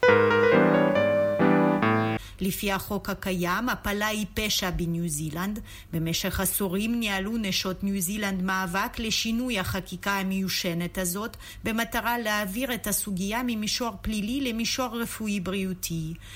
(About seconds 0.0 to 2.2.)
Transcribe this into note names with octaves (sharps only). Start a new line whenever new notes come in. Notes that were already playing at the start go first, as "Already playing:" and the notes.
B4
G#2 A#4
A#4
B4
E3 G3 B3 D4 C5
C#5
G#2 D5
E3 G3 B3 D4
A2